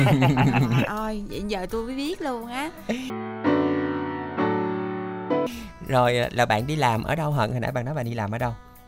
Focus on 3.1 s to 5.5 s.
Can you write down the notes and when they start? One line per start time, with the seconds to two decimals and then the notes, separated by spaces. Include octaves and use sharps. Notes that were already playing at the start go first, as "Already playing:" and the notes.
Already playing: A2 A3 F#4
3.44 F#2 D3 B3 D4 F#4
4.37 A2 F#3 D4 F#4 A4
5.30 D3 B3 E4 B4